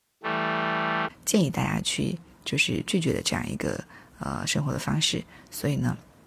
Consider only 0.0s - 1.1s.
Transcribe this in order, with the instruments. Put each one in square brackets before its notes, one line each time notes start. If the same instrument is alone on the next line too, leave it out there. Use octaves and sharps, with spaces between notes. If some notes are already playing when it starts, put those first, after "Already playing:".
[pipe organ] E3 G3 A3